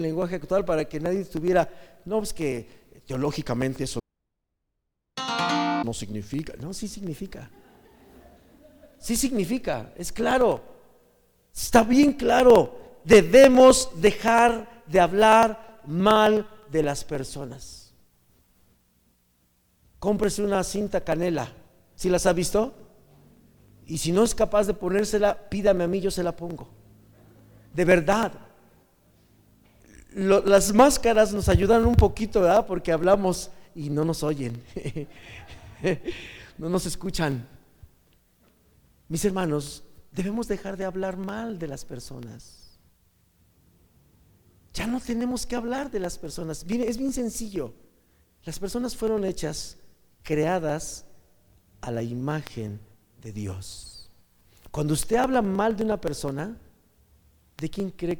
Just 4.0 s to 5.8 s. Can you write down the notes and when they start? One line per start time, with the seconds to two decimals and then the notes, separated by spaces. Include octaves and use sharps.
5.17 C4
5.28 A#3
5.39 F3
5.49 D4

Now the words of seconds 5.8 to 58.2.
no significa. No, sí significa. Sí significa, es claro. Está bien claro. Debemos dejar de hablar mal de las personas. Cómprese una cinta canela. ¿Si las ha visto? Y si no es capaz de ponérsela, pídame a mí, yo se la pongo. De verdad. las máscaras nos ayudan un poquito, ¿verdad? Porque hablamos y no nos oyen. no nos escuchan. Mis hermanos, debemos dejar de hablar mal de las personas. Ya no tenemos que hablar de las personas. es bien sencillo. Las personas fueron hechas, creadas a la imagen de Dios. Cuando usted habla mal de una persona, ¿de quién cree